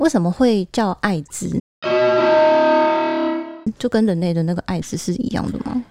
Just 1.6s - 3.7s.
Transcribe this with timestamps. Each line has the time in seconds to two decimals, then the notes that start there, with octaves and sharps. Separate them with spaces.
1.84 F#4 D#5
2.18 E4 D#5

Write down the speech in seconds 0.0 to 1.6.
为什么会叫艾滋？